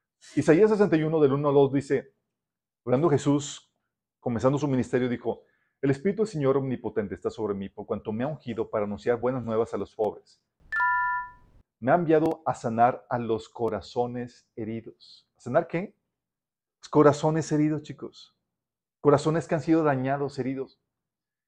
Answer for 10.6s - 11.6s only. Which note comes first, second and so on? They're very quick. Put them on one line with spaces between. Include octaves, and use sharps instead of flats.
A6 F6 B5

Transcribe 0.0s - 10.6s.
Isaías 61, del 1 al 2, dice, hablando Jesús, comenzando su ministerio, dijo, el Espíritu del Señor Omnipotente está sobre mí, por cuanto me ha ungido para anunciar buenas nuevas a los pobres.